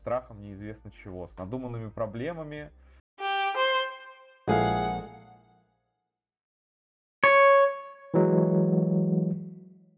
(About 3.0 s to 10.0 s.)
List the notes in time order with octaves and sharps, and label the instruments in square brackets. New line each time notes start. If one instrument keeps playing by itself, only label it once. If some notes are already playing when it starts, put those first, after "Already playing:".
[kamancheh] G4
C5
[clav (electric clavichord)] A#1 [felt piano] F3 G#3 A4 [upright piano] E4 G#4 F5 [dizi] F#5
[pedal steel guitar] C#5
[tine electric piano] E3 F#3 G#3